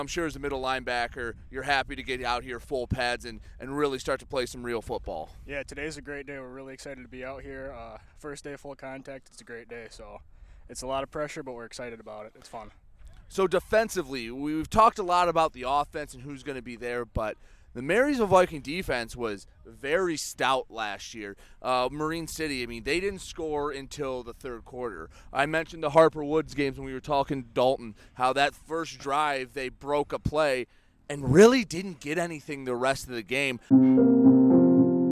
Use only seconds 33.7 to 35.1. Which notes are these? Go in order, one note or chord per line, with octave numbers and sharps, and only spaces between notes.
C3
A#3
C3
F3
C3